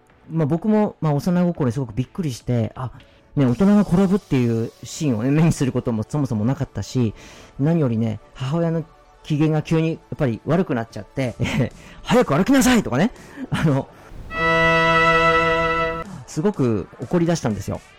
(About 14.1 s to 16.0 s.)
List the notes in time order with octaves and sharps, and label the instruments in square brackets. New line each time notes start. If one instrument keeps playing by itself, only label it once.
[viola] E3 E5